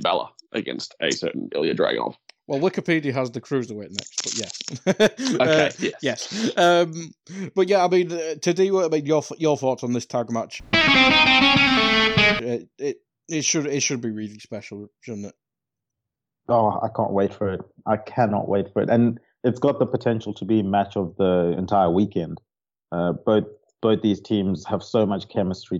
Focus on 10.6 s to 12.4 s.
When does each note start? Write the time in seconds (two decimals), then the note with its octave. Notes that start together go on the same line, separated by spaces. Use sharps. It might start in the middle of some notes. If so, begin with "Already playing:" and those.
10.74 E4
10.81 D#4
10.88 C#4
10.95 C4
11.11 D#4
11.26 C4
11.41 C#4
11.57 C#4
11.67 C4
11.77 A3
12.18 G#3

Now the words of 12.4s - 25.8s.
It, it it should it should be really special, shouldn't it? Oh, I can't wait for it. I cannot wait for it, and it's got the potential to be match of the entire weekend. Uh, both both these teams have so much chemistry